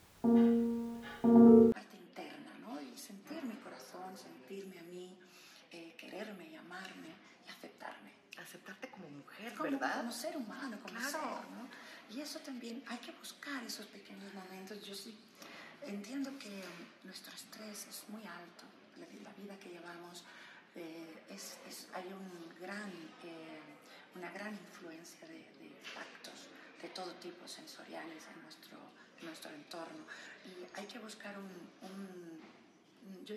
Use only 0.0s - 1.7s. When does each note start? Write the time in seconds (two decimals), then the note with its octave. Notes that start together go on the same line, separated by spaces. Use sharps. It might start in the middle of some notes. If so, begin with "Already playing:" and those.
0.24 A#3
1.24 A#3
1.35 A#3
1.47 A4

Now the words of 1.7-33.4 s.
parte interna, ¿no? Y sentir mi corazón, sentirme a mí, eh, quererme y amarme y aceptarme. Aceptarte como mujer, como, ¿verdad? Como ser humano, como ser, ¿no? Y eso también, hay que buscar esos pequeños momentos. Yo sí entiendo que nuestro estrés es muy alto, la, vida que llevamos, eh, es, hay un gran, eh, una gran influencia de, de, factos de todo tipo sensoriales en nuestro, nuestro entorno. Y hay que buscar un, un, yo